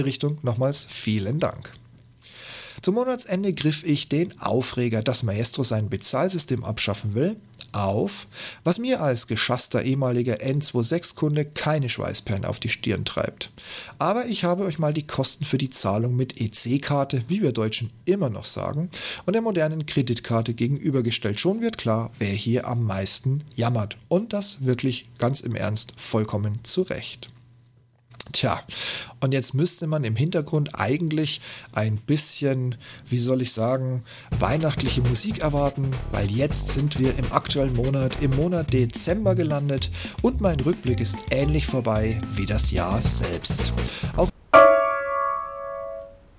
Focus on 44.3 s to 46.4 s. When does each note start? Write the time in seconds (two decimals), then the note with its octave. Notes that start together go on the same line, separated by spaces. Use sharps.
44.54 C#5 E5 C#6 D6 F6